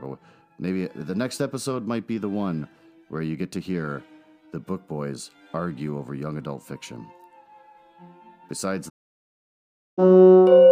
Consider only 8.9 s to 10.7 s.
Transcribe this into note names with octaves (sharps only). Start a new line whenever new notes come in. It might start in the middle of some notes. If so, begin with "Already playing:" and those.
F#3
C5